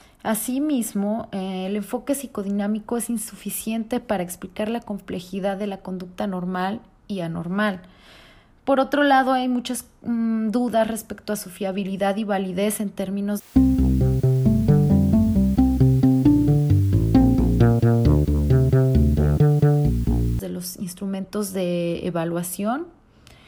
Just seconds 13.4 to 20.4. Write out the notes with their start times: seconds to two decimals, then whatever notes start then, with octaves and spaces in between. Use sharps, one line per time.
13.56 C2 C4
13.78 C2
14.01 C3
14.23 C3
14.45 G1 A3
14.68 D3 G3
14.90 F2 G3
15.12 G1 A3
15.35 C2 G3
15.57 C2 C4
15.80 C3 C4
16.03 C3 C4
16.25 A1 D4
16.48 D3
16.70 G2
16.93 A1
17.15 A#1 C4
17.38 A#1
17.60 A#2
17.82 A#2
18.05 D2
18.27 D2
18.50 C3
18.72 C3
18.95 D2
19.17 D2
19.40 D3
19.62 D3
19.85 A#1
20.07 A#1